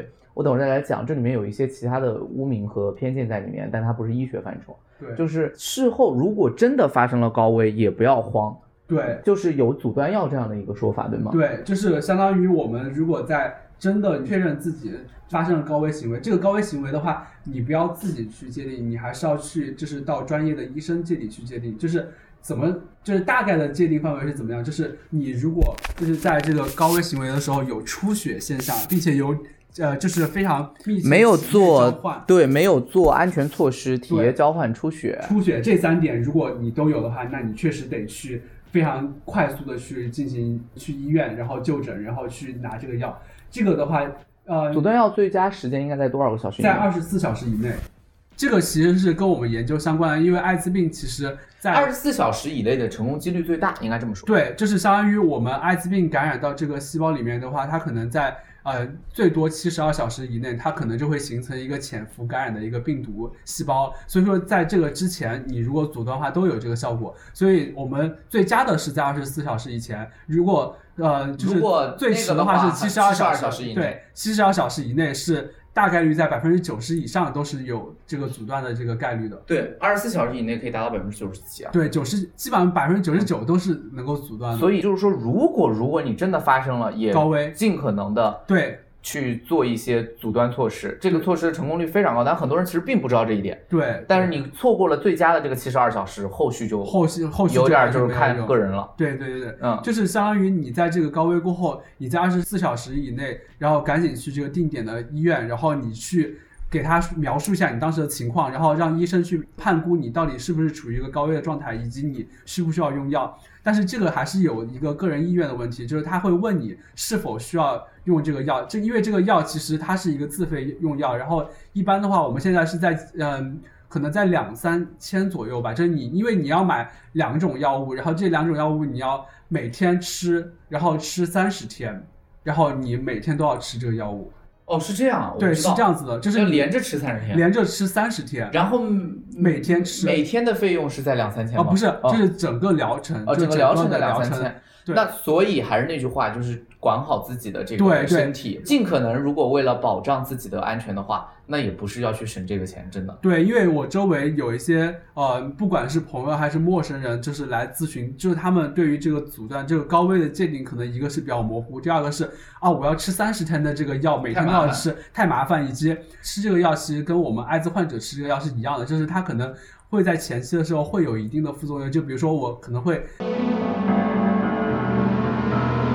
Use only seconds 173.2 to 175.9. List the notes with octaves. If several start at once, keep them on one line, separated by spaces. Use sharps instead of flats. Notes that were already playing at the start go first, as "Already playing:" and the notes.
Already playing: G#1 F#3 A3 B3
F#2
G#1 G3 A3
G#1
G#1
D#2 G3 A3
E1
D#2
D#2 G#3 A#3
E1
A3 B3